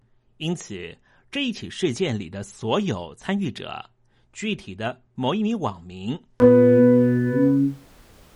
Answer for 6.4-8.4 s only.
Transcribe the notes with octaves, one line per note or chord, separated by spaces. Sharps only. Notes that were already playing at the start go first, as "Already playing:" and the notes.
Already playing: A#2 B3 B4
B2
C#3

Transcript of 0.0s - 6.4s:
因此，这一起事件里的所有参与者，具体的某一名网民、